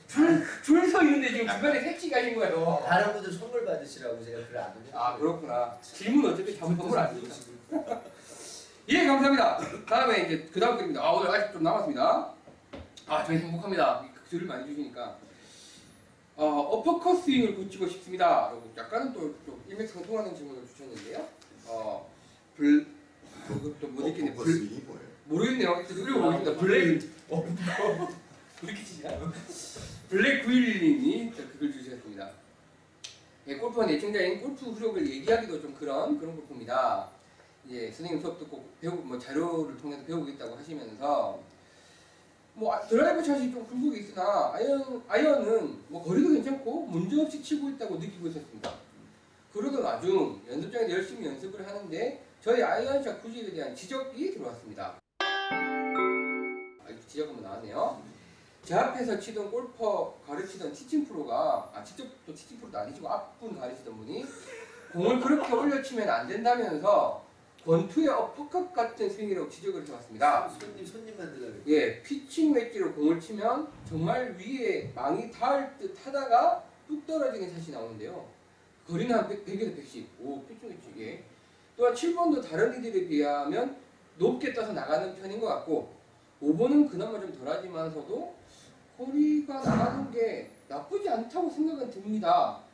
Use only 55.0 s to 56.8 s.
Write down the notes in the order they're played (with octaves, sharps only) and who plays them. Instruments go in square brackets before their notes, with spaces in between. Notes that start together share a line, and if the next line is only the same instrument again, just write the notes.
[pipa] G4 [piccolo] G#6
[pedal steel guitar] C4 D4 A4 [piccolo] C#7
[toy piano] F#4 E6 [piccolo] C#7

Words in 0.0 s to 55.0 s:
줄줄 서 있는데 지금 중간에 색치 가신 거예요. 다른 분들 선물 받으시라고 제가 글을 안 올렸어요. 아 그렇구나. 질문 어차피 잘못 선물 안 주죠. 예 감사합니다. 다음에 이제 그 다음 글입니다. 아 오늘 아직 좀 남았습니다. 아 저희 행복합니다. 글을 많이 주시니까. 어, 어퍼컷 스윙을 고치고 싶습니다. 라고 약간은 또좀 일맥상통하는 질문을 주셨는데요. 어, 불, 그것도 못 읽겠네. 불, 스윙이 뭐예요? 모르겠네요. 일단 읽어보겠습니다. 블랙, 블랙 911님이 그걸 주셨습니다. 예, 골프원 애청자인 골프 구력을 얘기하기도 좀 그런 그런 골퍼입니다. 이제 선생님 수업 듣고 배우고 뭐 자료를 통해서 배우겠다고 하시면서 뭐 아, 드라이브 샷이 좀 굴곡이 있으나 아이언 아이언은 뭐 거리도 괜찮고 문제 없이 치고 있다고 느끼고 있었습니다. 그러던 와중 연습장에서 열심히 연습을 하는데 저희 아이언샷 구질에 대한 지적이 들어왔습니다.